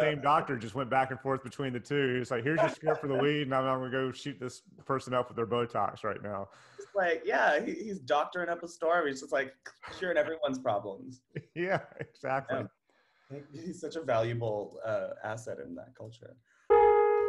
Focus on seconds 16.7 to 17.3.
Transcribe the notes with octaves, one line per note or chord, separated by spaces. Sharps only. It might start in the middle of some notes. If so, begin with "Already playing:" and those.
Already playing: G#4 A#4